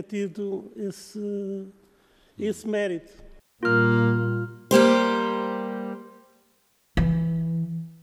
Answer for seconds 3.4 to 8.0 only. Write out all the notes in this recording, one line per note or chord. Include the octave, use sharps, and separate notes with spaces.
A#2 G3 A#3 F4 F6
G3 A#3 G4 C5
E3